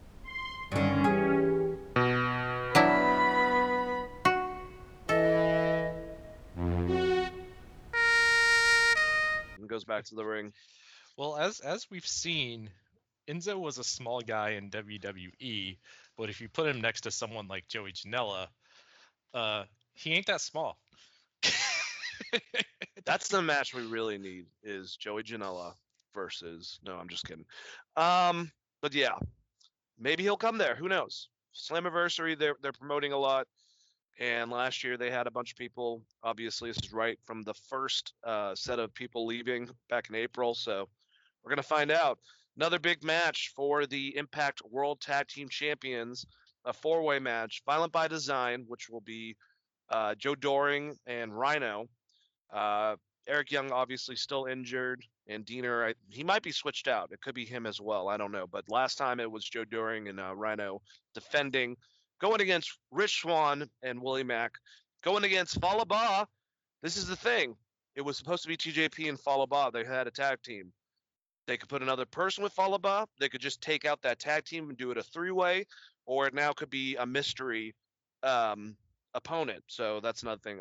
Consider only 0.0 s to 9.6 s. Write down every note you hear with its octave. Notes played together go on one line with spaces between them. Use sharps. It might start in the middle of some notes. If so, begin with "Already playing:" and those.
C6
G2 D3 D#3 C#4
E3 G4 G#4
B2
F#3 B3 D4 E4 B5
F#4
E3 A4 D#5
F2
F#4
A#4
D#5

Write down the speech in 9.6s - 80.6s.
and goes back to the ring. well, as as we've seen, Enzo was a small guy in WWE, but if you put him next to someone like Joey Janela, uh, he ain't that small. That's the match we really need is Joey Janela versus. No, I'm just kidding. Um, but yeah, maybe he'll come there. Who knows? Slammiversary, they're they're promoting a lot. And last year they had a bunch of people. Obviously, this is right from the first uh, set of people leaving back in April. So we're gonna find out. Another big match for the Impact World Tag Team Champions, a four-way match. Violent by Design, which will be uh, Joe Doering and Rhino. Uh, Eric Young obviously still injured, and Deaner I, he might be switched out. It could be him as well. I don't know. But last time it was Joe Doering and uh, Rhino defending, going against Rich Swann and Willie Mack, going against Fallah Bahh. This is the thing. It was supposed to be TJP and Fallah Bahh. They had a tag team. They could put another person with Fallah Bahh. They could just take out that tag team and do it a three-way, or it now could be a mystery um, opponent. So that's another thing